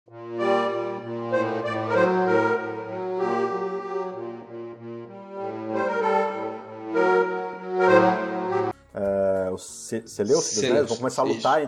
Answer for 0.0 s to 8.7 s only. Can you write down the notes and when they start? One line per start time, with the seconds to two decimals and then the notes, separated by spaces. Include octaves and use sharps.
0.09 A#2
0.39 G3 D5
0.71 A#2
1.01 A#2
1.32 A2 C5
1.64 A2 D5
1.89 A#4
1.94 F#3 C5
2.26 A2 A#4
2.58 A2
2.88 F#3
3.19 A#2 G4
3.51 F#3
3.82 F#3
4.13 A#2
4.45 A#2
4.76 A#2
5.07 G3
5.38 A2
5.69 G3
5.75 C5
5.87 A#4
6.00 G3 A4
6.31 A2
6.63 A2
6.93 F#3 A#4
7.24 F#3
7.56 F#3
7.79 A#4
7.87 A2 C5
8.18 F#3
8.49 A2 G4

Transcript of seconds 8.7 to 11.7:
Uh, os Seleucidas, né? Vão começar a lutar isso.